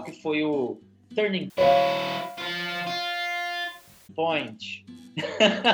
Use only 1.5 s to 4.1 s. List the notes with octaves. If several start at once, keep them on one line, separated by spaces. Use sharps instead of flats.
F#3 E4 C#5 F5
F3 F4
F4